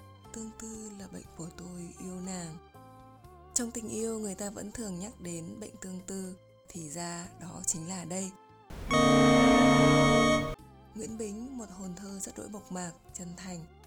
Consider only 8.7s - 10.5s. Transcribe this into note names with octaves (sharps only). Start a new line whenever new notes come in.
D3 A#3 C4 D#5 C#6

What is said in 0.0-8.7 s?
tương tư là bệnh của tôi, yêu nàng. Trong tình yêu, người ta vẫn thường nhắc đến bệnh tương tư, thì ra đó chính là đây.